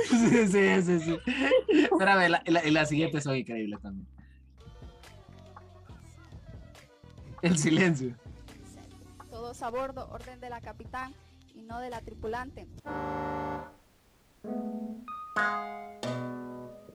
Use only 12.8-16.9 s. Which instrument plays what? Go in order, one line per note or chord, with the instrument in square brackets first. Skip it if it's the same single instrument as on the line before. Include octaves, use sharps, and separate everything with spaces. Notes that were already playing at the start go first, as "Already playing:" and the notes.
[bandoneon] D#2 G#2 D4
[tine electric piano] G#3 A3 B3
D#6
[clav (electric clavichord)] G#3 [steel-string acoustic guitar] F5 F#5
[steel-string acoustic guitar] B2 [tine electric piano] D5 D#5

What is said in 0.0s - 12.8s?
Sí, sí, sí, sí. Espérame, la, la, la siguiente son increíbles también. El silencio. Todos a bordo, orden de la capitán y no de la tripulante.